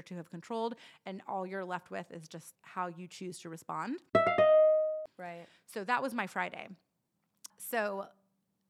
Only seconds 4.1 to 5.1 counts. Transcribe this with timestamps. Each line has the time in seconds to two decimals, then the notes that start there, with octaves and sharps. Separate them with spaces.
4.15 E5
4.27 F5
4.38 D#5